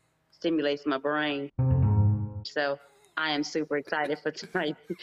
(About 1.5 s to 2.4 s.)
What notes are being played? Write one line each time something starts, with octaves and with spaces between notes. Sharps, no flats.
C3
F2
G#2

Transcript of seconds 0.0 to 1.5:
stimulates my brain.